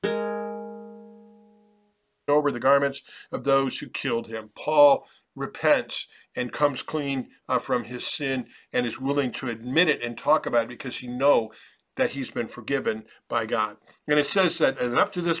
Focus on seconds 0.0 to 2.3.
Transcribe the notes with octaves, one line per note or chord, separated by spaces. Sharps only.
G#3 A#4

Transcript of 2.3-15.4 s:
over the garments of those who killed him. Paul repents and comes clean uh, from his sin and is willing to admit it and talk about it because he know that he's been forgiven by God. And it says that and up to this